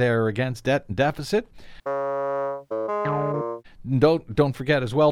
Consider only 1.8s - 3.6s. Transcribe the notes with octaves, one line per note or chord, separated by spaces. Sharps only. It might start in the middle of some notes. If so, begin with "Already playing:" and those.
C#3
A2
G#3
D3
A#2